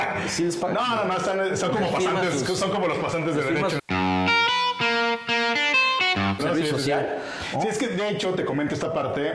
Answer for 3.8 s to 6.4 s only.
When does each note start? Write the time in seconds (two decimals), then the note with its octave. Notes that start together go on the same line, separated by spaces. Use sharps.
3.91 F#2
4.28 A#4
4.48 B4
4.81 A#3
5.29 A#3
5.55 D4
5.74 C5
6.01 F#4
6.16 G2